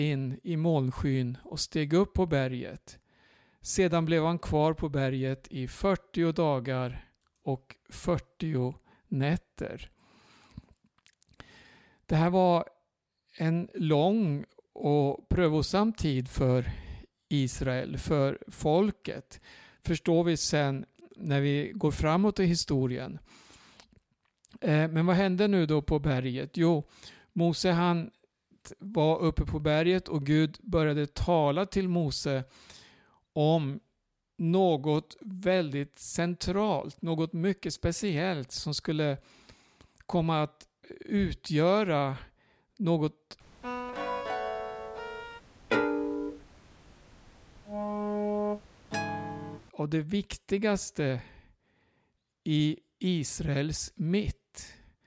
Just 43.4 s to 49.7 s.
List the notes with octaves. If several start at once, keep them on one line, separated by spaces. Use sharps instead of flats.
B3
G2 B3 B4 C#5
A3 B4 F#5
A#4
D4 G#4 A#4 B4
G#3
G#2 D3 E3 D4 A#4 G#5